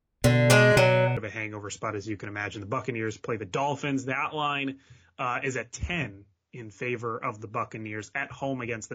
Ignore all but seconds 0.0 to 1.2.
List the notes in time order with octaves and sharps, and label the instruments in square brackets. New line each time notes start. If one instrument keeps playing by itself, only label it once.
[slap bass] B2 [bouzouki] D3
[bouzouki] G#3 D4
[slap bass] B2 [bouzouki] F#3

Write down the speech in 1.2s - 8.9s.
of a hangover spot as you can imagine. The Buccaneers play the Dolphins. That line uh, is at ten in favor of the Buccaneers at home against the